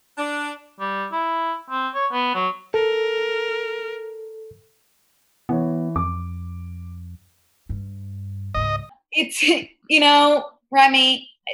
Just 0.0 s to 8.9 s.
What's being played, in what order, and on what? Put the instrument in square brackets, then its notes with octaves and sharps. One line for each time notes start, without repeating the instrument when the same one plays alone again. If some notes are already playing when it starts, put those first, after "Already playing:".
[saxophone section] D4
[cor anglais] G3
E4
C4
C#5
B3
F#3
[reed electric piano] A4 [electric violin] A#4
[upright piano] E3 E4 C#5 [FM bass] B3
[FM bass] F2 [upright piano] D6
[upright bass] G2
[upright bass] C#2 G#2 [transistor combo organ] D#5